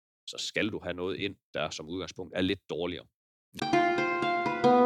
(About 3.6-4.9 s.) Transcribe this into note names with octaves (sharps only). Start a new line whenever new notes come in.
G5
F4
C5
F5
B4
B3